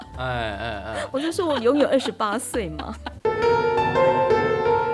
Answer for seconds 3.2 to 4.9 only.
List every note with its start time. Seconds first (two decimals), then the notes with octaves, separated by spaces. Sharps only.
3.25 A4
3.42 A#4
3.77 A5
3.95 C5
4.30 A4
4.65 A#4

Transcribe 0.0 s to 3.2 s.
哎哎哎，我就说我永远二十八岁嘛，